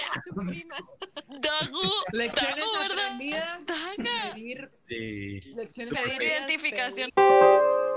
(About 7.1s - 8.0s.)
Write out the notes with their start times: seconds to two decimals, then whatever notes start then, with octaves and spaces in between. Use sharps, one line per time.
7.17 G4 C5
7.29 D5
7.41 G#4 C5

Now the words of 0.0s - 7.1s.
es su prima". Dago, Lecciones aprendidas. Daga. Sí. lecciones Pedir identificación.